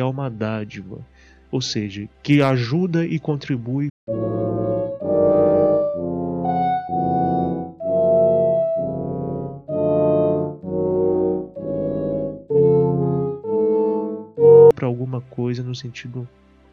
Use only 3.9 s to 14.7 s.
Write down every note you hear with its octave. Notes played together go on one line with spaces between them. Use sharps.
B1 A2 F3 C#5
C#5
G1 F#2 D#3 G#3 D5
F2 C#3 F3
F#5
F#1 F2 C#3 E3 F#5
F#1 F#2 C#3 F3 A#3 E5
G1 F2 C#3
F#2 D3 F3 A3 D#5
G#1 F#2 D#3 F#3
G#1 G2 E3 C#5
F2 C#3 F3 A4
G#4
G#2 E3 A3 A4
F#2 C#3 F#3 B3 A#4